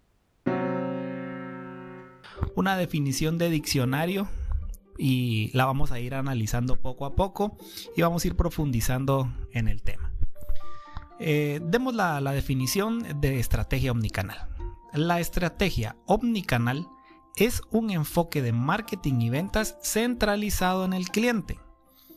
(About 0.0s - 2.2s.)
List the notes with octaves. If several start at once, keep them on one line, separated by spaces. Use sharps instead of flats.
C3 F#3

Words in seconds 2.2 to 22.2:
una definición de diccionario y la vamos a ir analizando poco a poco y vamos a ir profundizando en el tema. Eh, demos la, definición de estrategia omnicanal. La estrategia omnicanal es un enfoque de marketing y ventas centralizado en el cliente.